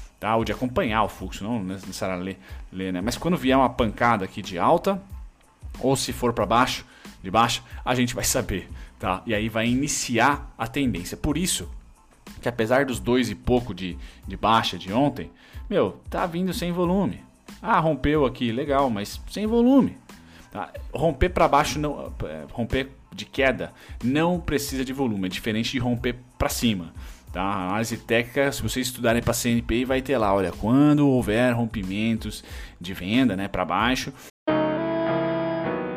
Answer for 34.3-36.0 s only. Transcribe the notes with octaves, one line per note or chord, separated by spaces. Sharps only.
C#2 C#3 F#3 A3 D#4
E4
C#2 C#3 F3 A#3
D#2 D#3 F#3 B3